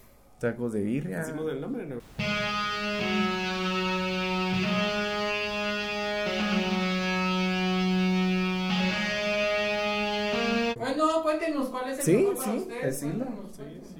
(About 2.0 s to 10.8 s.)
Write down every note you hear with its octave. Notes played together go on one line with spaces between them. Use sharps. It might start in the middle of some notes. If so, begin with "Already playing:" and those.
G#3
F#3
F#3
G#3
F#3
G#3
F#3
G#3
F#3
G#3
A#3